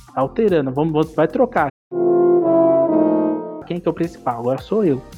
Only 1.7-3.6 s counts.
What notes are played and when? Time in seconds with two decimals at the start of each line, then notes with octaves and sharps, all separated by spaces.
1.91 C3 E3 A3 F4
2.39 F#2 C#3 F#3 E4
2.87 A#2 F3 A3 D#4